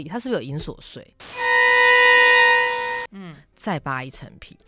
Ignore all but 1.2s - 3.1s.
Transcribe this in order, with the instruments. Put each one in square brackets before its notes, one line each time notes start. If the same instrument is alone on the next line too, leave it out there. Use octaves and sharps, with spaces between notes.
[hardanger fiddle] B4 A#5